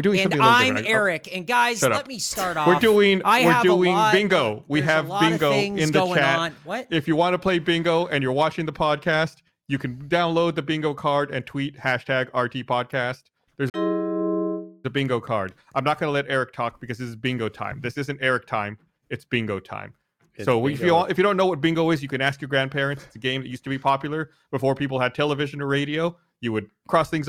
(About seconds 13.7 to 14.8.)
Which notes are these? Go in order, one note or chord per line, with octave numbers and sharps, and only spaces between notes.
F#3 E4 G4 G#4 D#5 C6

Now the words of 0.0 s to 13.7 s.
doing And something a little I'm different. I- oh, Eric. And guys, Shut let up. me start off. We're doing I we're have a doing lot- bingo. We there's have bingo in the chat. on. What? If you want to play bingo and you're watching the podcast, you can download the bingo card and tweet hashtag RT podcast. There's